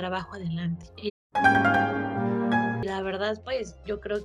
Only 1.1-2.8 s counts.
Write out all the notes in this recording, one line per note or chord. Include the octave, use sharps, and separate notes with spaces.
G#2 G3 A#3 C#4 G#5 G#6
G5 G6
G5 G6
F5 F6
G5 G6
A#2 G3 A#3
G#5 G#6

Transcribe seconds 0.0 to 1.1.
trabajo adelante. Y